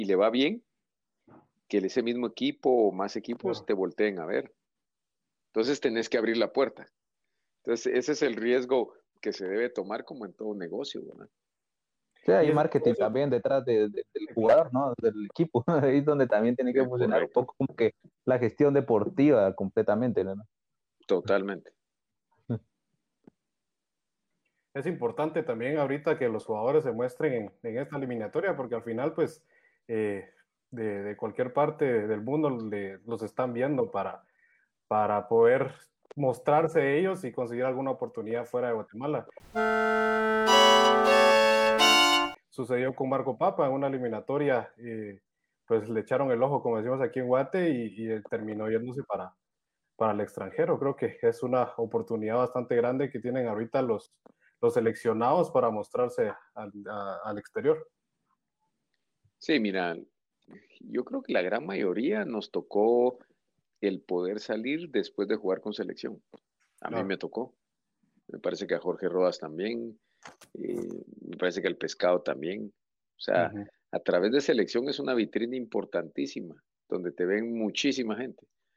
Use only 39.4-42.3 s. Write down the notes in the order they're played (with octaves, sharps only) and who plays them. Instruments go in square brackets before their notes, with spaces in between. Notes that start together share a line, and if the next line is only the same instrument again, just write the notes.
[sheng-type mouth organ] A3 [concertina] F5
[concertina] B3 G4 [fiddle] C#5 B5
[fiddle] C#5 A5
[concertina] D4 F4 [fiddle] F#5 F6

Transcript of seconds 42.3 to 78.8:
Sucedió con Marco Papa en una eliminatoria, eh, pues le echaron el ojo, como decimos aquí en Guate, y, terminó yéndose para, para el extranjero. Creo que es una oportunidad bastante grande que tienen ahorita los, los seleccionados para mostrarse al, exterior. Sí, mira, yo creo que la gran mayoría nos tocó el poder salir después de jugar con selección. A mí me tocó. Me parece que a Jorge Rodas también. Eh, me parece que al Pescado también. O sea, a través de selección es una vitrina importantísima, donde te ven muchísima gente.